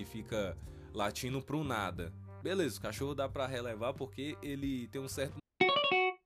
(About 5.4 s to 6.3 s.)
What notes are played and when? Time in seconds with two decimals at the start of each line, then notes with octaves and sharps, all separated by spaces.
5.61 F#4
5.69 C#5
5.76 D5
5.84 C#5
5.92 F#4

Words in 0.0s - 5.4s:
fica latindo pro nada. Beleza, o cachorro dá para relevar porque ele tem um certo